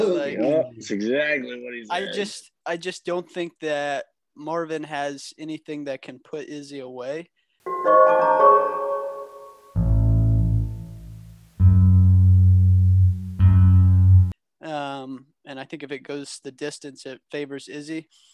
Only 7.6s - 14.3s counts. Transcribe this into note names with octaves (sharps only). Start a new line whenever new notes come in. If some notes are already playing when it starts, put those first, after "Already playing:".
F#4
D#4 C5 D#5 C#6
G#5 A5 D6
D4 A#5
G#4 C#5 C#6
A1
F#2
F#2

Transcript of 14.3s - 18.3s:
Um, and I think if it goes the distance, it favors Izzy.